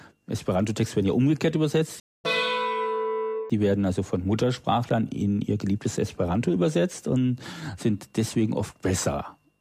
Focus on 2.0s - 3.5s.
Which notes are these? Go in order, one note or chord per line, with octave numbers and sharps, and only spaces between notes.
A3 B4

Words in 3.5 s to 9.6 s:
Die werden also von Muttersprachlern in ihr geliebtes Esperanto übersetzt und sind deswegen oft besser